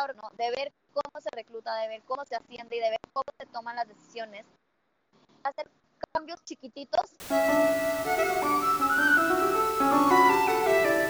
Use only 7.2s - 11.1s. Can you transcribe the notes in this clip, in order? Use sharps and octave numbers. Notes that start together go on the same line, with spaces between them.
C#4 E5
D4
A4 F#5
G4 E5
F#5
F#4
D4 D6
E6
C#4 E6
F#6
D4 G6
F#6
E4 E6
F#4
E6
G4
A4
C#4
D4 C#6
F#4 B5
G4 A5
A4 F#5
F#5
G4 E5
E4 D5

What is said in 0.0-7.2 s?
órgano, de ver cómo se recluta, de ver cómo se asciende y de ver cómo se toman las decisiones. Hacer cambios chiquititos